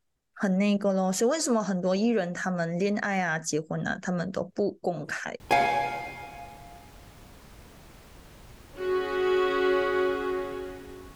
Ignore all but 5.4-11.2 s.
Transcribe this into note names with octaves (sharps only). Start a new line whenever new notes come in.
F5 G#5
C#4 F#4 G#4